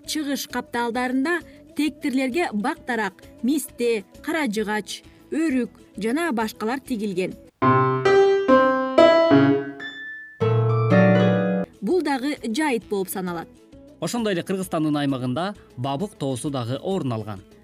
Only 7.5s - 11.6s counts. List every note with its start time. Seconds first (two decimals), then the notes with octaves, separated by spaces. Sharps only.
7.62 C3
8.05 G4
8.48 C4
8.98 E4
9.31 C#3
9.80 A6
10.40 A#2 A3
10.69 D6
10.90 F#3 D4 D5 D#5 F5
11.15 G#4 B4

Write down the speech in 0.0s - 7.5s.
Чыгыш капталдарында тектирлерге бак дарак мисте кара жыгач өрүк жана башкалар тигилген.